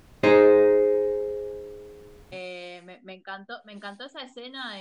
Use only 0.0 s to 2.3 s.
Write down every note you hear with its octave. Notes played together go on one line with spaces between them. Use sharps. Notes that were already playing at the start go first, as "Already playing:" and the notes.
D#4 G#4 C5